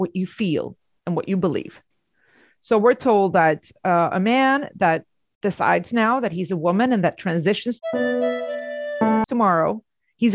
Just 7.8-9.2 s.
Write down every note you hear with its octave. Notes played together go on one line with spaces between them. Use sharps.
E5
B3 D5
E5
D5
A3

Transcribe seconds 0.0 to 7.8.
what you feel and what you believe. So we're told that uh, a man that decides now that he's a woman and that transitions